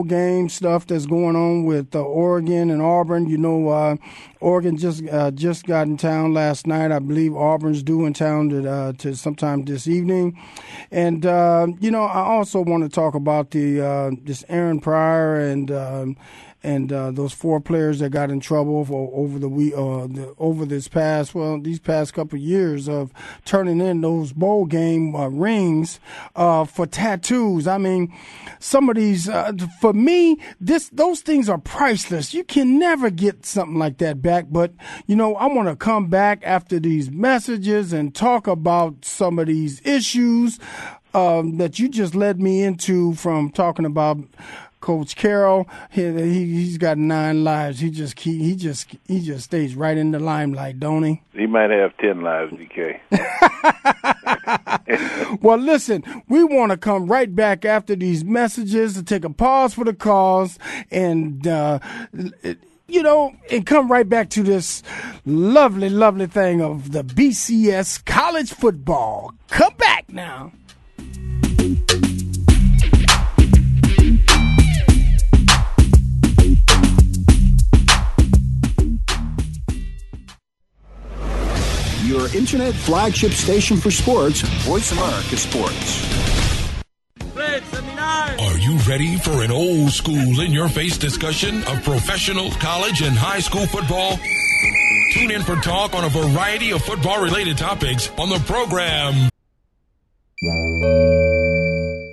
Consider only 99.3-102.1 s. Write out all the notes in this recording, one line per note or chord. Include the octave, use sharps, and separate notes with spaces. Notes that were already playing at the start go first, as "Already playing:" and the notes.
E2 D7
A4 C#5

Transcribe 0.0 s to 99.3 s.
game stuff that's going on with uh, Oregon and Auburn. You know, uh, Oregon just uh, just got in town last night. I believe Auburn's due in town to, to sometime this evening, and you know, I also want to talk about the this Aaron Pryor and. Um, and uh, those four players that got in trouble for, over the week, uh, the, over this past well these past couple of years of turning in those bowl game uh, rings uh, for tattoos. I mean, some of these uh, for me, this those things are priceless. You can never get something like that back. But you know, I want to come back after these messages and talk about some of these issues. Um, that you just led me into from talking about Coach Carroll, he, he has got nine lives. He just he, he just he just stays right in the limelight, don't he? He might have ten lives, DK. well, listen, we want to come right back after these messages to take a pause for the cause and. Uh, you know, and come right back to this lovely, lovely thing of the BCS college football. Come back now. Your internet flagship station for sports, Voice America Sports. Are you ready for an old school in your face discussion of professional, college, and high school football? Tune in for talk on a variety of football related topics on the program